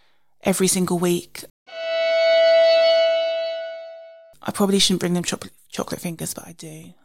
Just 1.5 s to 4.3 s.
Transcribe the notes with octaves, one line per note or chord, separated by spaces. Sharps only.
E5 F#5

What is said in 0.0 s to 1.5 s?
every single week.